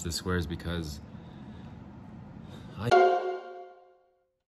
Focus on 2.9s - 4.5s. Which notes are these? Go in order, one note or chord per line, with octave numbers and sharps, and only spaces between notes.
F#4 C5 F5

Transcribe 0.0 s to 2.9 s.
the squares because I